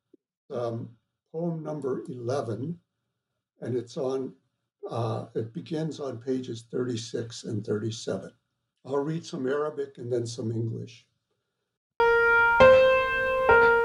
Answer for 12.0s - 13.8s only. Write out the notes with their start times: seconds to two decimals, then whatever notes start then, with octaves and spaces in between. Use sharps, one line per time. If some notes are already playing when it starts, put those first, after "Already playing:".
Already playing: A#4
12.60 C5
13.49 A#4